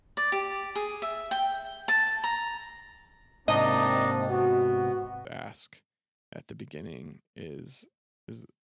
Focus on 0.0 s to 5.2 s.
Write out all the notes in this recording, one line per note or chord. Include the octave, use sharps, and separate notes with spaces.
D5
G4
G#4
E5
G5
A5
A#5
G#2 C3 A#3 C4 D4 D#4 D#5
B3 F#4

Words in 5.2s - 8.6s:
ask at the beginning is is